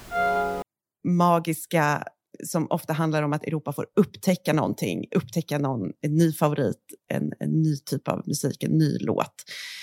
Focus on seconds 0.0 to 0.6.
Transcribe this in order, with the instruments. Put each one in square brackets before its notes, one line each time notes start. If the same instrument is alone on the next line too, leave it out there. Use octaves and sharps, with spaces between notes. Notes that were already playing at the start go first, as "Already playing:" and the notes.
[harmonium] F#3 C#4 G#4 B4 [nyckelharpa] F5